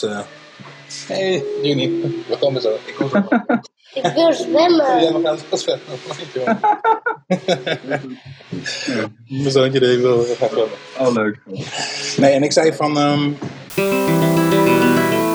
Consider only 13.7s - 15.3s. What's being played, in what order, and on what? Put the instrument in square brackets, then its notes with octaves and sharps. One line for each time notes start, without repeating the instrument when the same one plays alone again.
[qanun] G3
C4
E3
E3
E4
G3
B2
B3
E4
A3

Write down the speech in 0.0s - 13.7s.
eh hey, Juni, we komen zo. Ik kom zo. Ik wil zwemmen. Ja, we gaan zo zwemmen. Mijn zoontje wil graag zwemmen. Oh, leuk. Nee, en ik zei van, ehm,